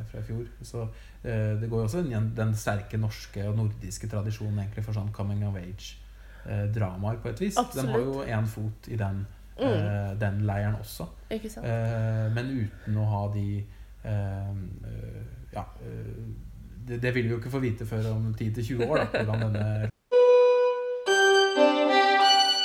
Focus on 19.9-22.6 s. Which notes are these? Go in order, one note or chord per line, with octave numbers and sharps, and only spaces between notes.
B4
G4 G6
C4 D4
G4 G5
F#6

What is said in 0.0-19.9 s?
fra i fjor. Så eh, det går jo også igjen den sterke norske og nordiske tradisjonen egentlig for sånn coming of age-dramaer på et vis. Den har jo én fot i den, Mm, eh, den leiren også. Eh, men uten å ha de eh, eh, Ja. eh, det, vil vi jo ikke få vite før om 10-20 år, da, hvordan denne